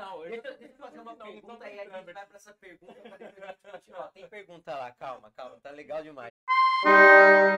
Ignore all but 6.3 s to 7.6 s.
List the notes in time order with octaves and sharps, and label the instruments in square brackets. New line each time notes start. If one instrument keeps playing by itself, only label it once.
[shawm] C6
[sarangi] G3 [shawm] D#4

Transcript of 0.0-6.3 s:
Calma. Deixa, eu, deixa eu fazer uma pergunta e aí a gente vai pra essa pergunta pra depois a gente continuar. Tem pergunta lá, calma, calma, tá legal demais.